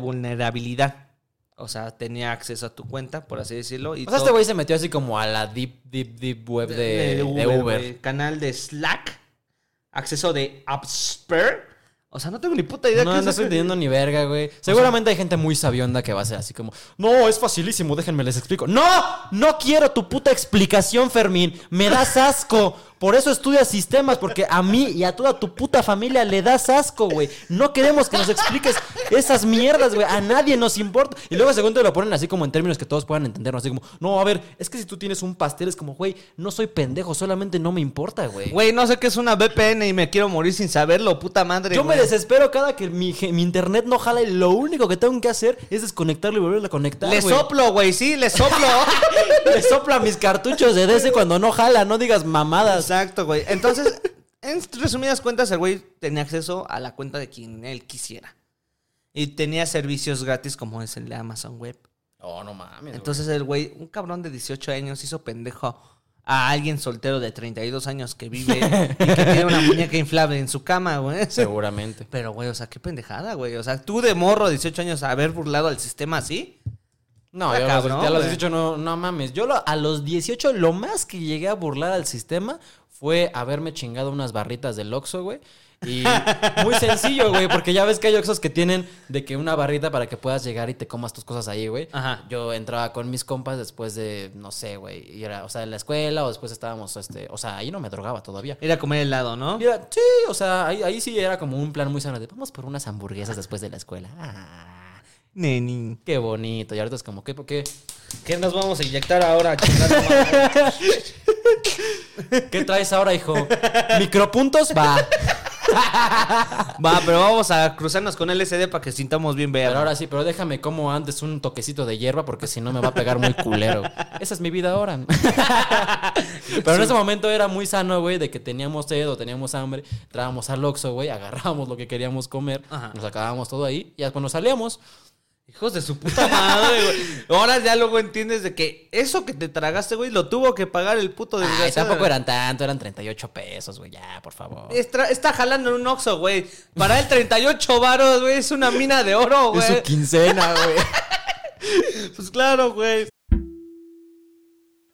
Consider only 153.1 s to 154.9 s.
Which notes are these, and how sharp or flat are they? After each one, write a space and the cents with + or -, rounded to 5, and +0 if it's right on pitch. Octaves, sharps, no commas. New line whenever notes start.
E4 +25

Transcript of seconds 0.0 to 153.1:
vulnerabilidad. O sea, tenía acceso a tu cuenta, por así decirlo. Y O sea, este güey se metió así como a la deep, deep, deep web de, de Uber. Canal de Slack. Acceso de AppSpare. O sea, no tengo ni puta idea No qué es no eso. estoy entendiendo ni verga, güey. Seguramente hay gente muy sabionda que va a ser así como, no, es facilísimo, déjenme les explico. No, no quiero tu puta explicación, Fermín. Me das asco. Por eso estudias sistemas, porque a mí y a toda tu puta familia le das asco, güey. No queremos que nos expliques esas mierdas, güey. A nadie nos importa. Y luego segundo lo ponen así como en términos que todos puedan entender, ¿no? Así como, no, a ver, es que si tú tienes un pastel es como, güey, no soy pendejo, solamente no me importa, güey. Güey, no sé qué es una VPN y me quiero morir sin saberlo, puta madre. Yo me desespero cada que mi, mi internet no jala y lo único que tengo que hacer es desconectarlo y volverlo a conectar. Le soplo, güey, sí, le soplo. Le sopla mis cartuchos de DC cuando no jala, no digas mamadas. Exacto, güey. Entonces, en resumidas cuentas, el güey tenía acceso a la cuenta de quien él quisiera. Y tenía servicios gratis como es el de Amazon Web. Oh, no mames. Entonces el güey, un cabrón de 18 años, hizo pendejo a alguien soltero de 32 años que vive y que tiene una muñeca inflable en su cama, güey. Seguramente. Pero, güey, o sea, qué pendejada, güey. O sea, tú de morro, 18 años, haber burlado al sistema así. No, yo a los- cabrón, ya a los güey. 18 no, no mames. Yo lo- a los 18 lo más que llegué a burlar al sistema fue haberme chingado unas barritas del Oxxo, güey. Y muy sencillo, güey, porque ya ves que hay Oxxos que tienen de que una barrita para que puedas llegar y te comas tus cosas ahí, güey. Ajá. Yo entraba con mis compas después de, no sé, güey, y era, o sea, en la escuela o después estábamos, este, o sea, ahí no me drogaba todavía. Ir a comer helado, ¿no? Era- sí, o sea, ahí, ahí sí era como un plan muy sano de vamos por unas hamburguesas después de la escuela. Ah, Neni. qué bonito. Y ahorita es como, ¿qué? ¿Qué, ¿Qué nos vamos a inyectar ahora? ¿qué traes ahora, hijo? ¿Micropuntos? Va. Va, pero vamos a cruzarnos con LSD para que sintamos bien ver. Pero ahora sí, pero déjame como antes un toquecito de hierba porque si no me va a pegar muy culero. Esa es mi vida ahora. pero en ese momento era muy sano, güey, de que teníamos sed o teníamos hambre, entrábamos al Oxxo, güey, agarrábamos lo que queríamos comer, Ajá. nos acabábamos todo ahí y ya cuando salíamos, Hijos de su puta madre, güey. Ahora ya luego entiendes de que eso que te tragaste, güey, lo tuvo que pagar el puto ay, desgraciado. tampoco eran tanto, eran 38 pesos, güey, ya, por favor. Está, está jalando en un Oxxo, güey. Para él 38 varos, güey, es una mina de oro, Es su güey. quincena, güey. Pues claro, güey.